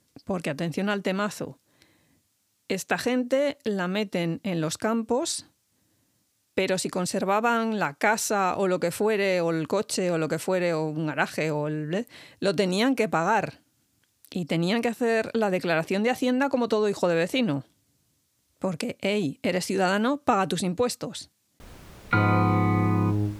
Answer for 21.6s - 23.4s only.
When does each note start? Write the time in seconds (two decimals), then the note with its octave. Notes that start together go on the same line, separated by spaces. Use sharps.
22.13 G#2 F3 B3 F6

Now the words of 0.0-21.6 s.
Porque atención al temazo, esta gente la meten en los campos, pero si conservaban la casa o lo que fuere, o el coche o lo que fuere, o un garaje, o el, lo tenían que pagar. Y tenían que hacer la declaración de Hacienda como todo hijo de vecino. Porque, hey, eres ciudadano, paga tus impuestos.